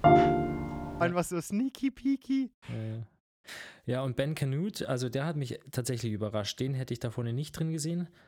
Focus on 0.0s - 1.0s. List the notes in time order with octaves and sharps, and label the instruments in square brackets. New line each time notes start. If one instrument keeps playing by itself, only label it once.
[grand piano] D#2 D3 F3 F5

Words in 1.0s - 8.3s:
einfach so sneaky peaky. Ja, ja. Ja, und Ben Canute, also der hat mich tatsächlich überrascht. Den hätte ich da vorne nicht drin gesehen.